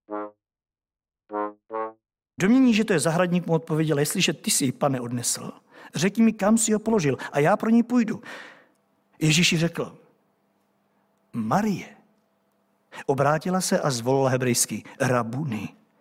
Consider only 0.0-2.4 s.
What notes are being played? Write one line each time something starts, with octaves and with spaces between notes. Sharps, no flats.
G#2
G#2
A2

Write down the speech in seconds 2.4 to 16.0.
domění, že to je zahradník, mu odpověděl, jestliže ty si pane, odnesl, řekni mi, kam si ho položil a já pro ní půjdu. Ježíš řekl, Marie. Obrátila se a zvolila hebrejský rabuny.